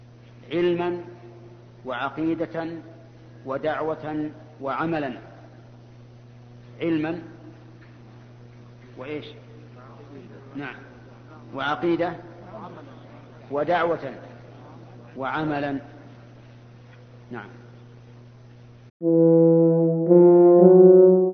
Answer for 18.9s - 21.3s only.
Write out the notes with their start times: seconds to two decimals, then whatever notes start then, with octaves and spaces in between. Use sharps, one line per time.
19.03 E3
20.08 F3
20.60 F#3